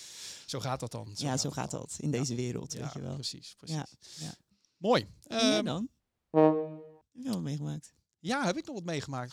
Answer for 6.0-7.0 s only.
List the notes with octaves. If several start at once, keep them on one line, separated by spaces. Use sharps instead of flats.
D#3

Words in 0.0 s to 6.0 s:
zo gaat dat dan. ja, zo gaat dan. dat in deze wereld, Ja, weet je wel. precies. precies. Mooi. Ehm, dan?